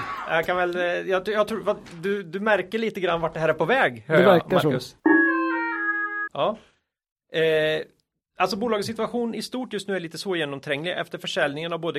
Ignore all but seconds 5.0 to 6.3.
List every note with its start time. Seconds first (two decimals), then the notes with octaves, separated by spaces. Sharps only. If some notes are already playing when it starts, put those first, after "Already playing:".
5.06 E4 C#5
5.28 C5
5.50 A#4
5.72 G#4
5.88 G#4
6.05 G#4